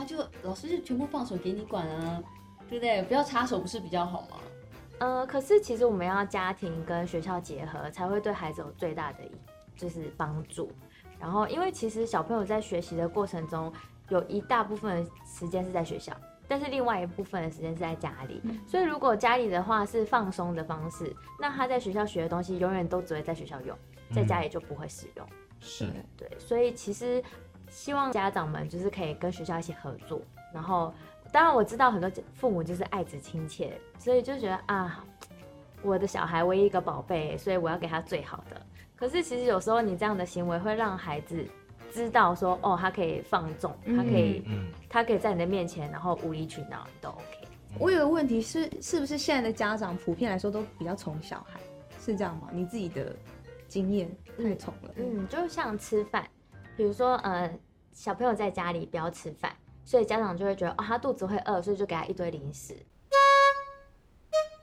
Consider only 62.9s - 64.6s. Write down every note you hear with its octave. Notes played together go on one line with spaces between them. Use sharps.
C#5
D#5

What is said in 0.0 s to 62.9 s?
就老师就全部放手给你管啊，对不对？不要插手，不是比较好吗？呃，可是其实我们要家庭跟学校结合，才会对孩子有最大的就是帮助。然后，因为其实小朋友在学习的过程中，有一大部分时间是在学校。但是另外一部分的时间是在家里，所以如果家里的话是放松的方式，那他在学校学的东西永远都只会在学校用，在家里就不会使用。是，对，所以其实希望家长们就是可以跟学校一起合作。然后，当然我知道很多父母就是爱子亲切，所以就觉得啊，我的小孩唯一一个宝贝，所以我要给他最好的。可是其实有时候你这样的行为会让孩子。知道说哦，他可以放纵，他可以，他可以在你的面前，然后无理取闹都 OK。我有个问题是，是不是现在的家长普遍来说都比较宠小孩，是这样吗？你自己的经验太宠了。嗯，就像吃饭，比如说呃，小朋友在家里不要吃饭，所以家长就会觉得哦，他肚子会饿，所以就给他一堆零食，